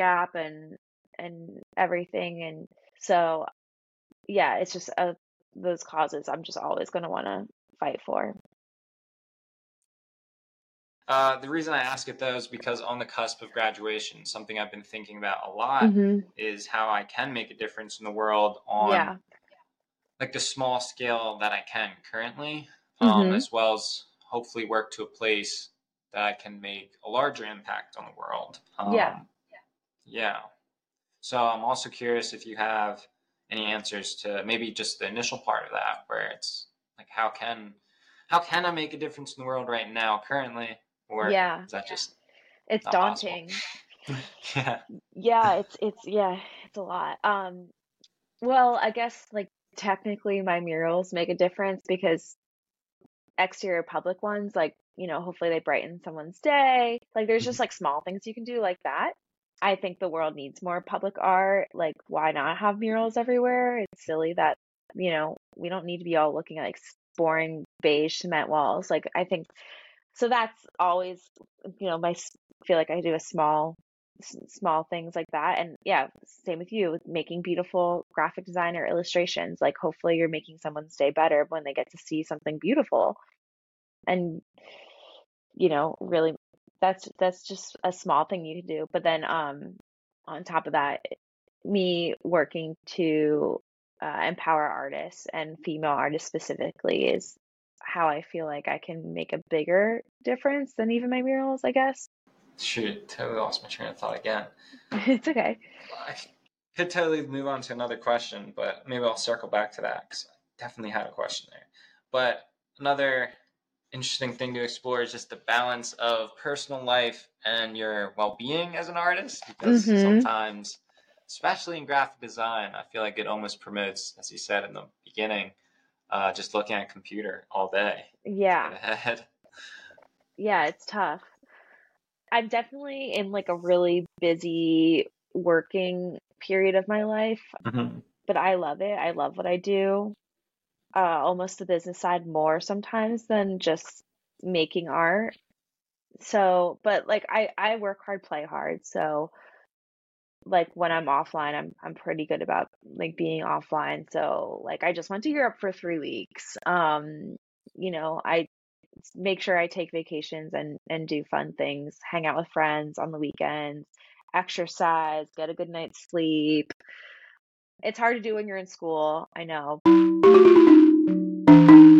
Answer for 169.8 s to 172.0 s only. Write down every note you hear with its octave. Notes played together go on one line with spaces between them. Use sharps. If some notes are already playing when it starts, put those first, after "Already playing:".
F#3 E4
A3 G4
F#4
F4
E4
C#4 D#4
F#3
E3 D4
D#4